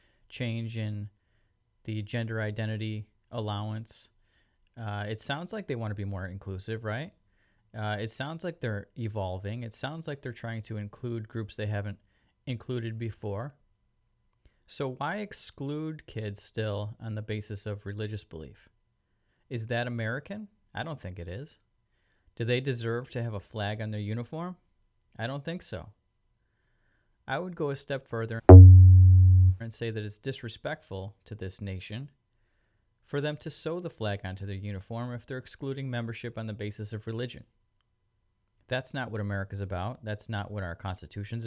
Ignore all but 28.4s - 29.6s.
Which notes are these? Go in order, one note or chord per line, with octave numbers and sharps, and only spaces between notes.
F#2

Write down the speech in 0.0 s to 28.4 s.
change in the gender identity allowance uh, it sounds like they want to be more inclusive, right? Uh, it sounds like they're evolving. It sounds like they're trying to include groups they haven't included before. So, why exclude kids still on the basis of religious belief? Is that American? I don't think it is. Do they deserve to have a flag on their uniform? I don't think so. I would go a step further